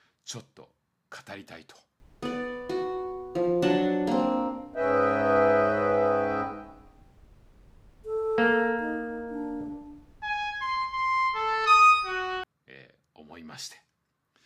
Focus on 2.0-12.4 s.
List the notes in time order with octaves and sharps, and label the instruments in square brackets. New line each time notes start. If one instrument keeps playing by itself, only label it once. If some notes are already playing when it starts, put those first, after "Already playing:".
[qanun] B3 D5
F#4
F3
F#3 D4 F#5 A5
A#3 C4
[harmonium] G#2 C#4 B4 D#5 E5 G5
[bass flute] A4
[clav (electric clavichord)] A#3
[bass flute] D#4
D4
[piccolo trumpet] G#5
C6
C6
A4
D#6
F#4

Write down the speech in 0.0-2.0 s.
ちょっと語りたいと、